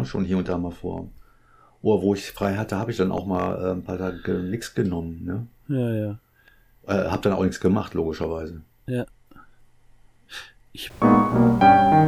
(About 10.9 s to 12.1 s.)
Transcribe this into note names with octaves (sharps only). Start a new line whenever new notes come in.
A#2 G#3 B3 D#4 C#6
B1 B2 G3 A#3
G2 G3 C#4 G5
D#3